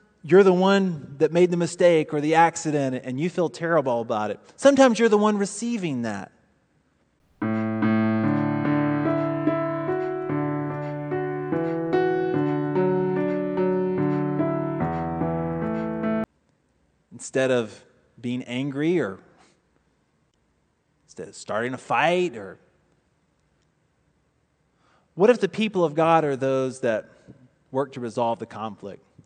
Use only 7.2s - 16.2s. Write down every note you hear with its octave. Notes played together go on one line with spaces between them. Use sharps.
A2
A2
D3
D3
E4
E4
F#4
D3
D4
F#4
E3
F#4
D3
F#3
D4
F#3
D3
E4
E2
E3
A3
A3